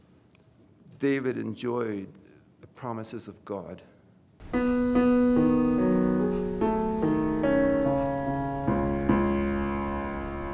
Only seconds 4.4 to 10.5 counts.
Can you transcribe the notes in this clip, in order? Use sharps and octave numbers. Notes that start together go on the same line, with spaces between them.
B3
B3
D#3
F#3
G#4
A3
D#3
C#4
C#3
C#3
C#2
C#2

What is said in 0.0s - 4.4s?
David enjoyed the promises of God.